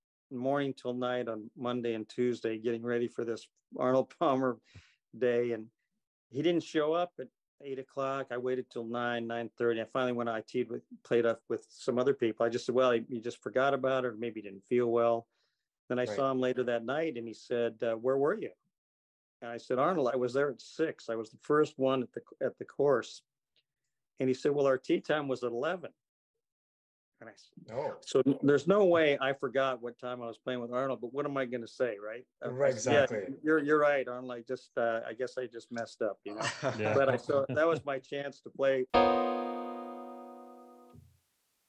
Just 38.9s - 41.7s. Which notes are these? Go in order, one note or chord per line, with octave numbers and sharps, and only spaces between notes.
B3 D#4 F4 A#4 C5 C#5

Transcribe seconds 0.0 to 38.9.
morning till night on Monday and Tuesday, getting ready for this Arnold Palmer day. And he didn't show up at eight o'clock. I waited till nine, nine thirty. I finally went I teed with played up with some other people. I just said, well, you just forgot about it, or maybe didn't feel well. Then I right. saw him later that night, and he said, uh, "Where were you?" And I said, "Arnold, I was there at six. I was the first one at the at the course." And he said, "Well, our tee time was at 11. And I oh. so there's no way I forgot what time I was playing with Arnold, but what am I going to say, right? Right, exactly. Yeah, you're you're right, Arnold. I just uh, I guess I just messed up, you know. yeah. But I so that was my chance to play.